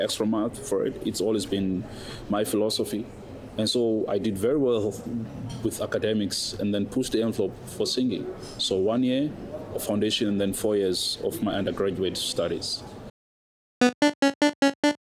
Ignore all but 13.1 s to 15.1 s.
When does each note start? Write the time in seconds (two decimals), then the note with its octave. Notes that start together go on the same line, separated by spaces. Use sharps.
13.81 B3
14.02 D4
14.22 C#4
14.42 D4
14.62 C#4
14.84 D4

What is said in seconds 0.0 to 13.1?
extra math for it. It's always been my philosophy. And so I did very well with academics and then pushed the envelope for singing. So one year of foundation and then four years of my undergraduate studies.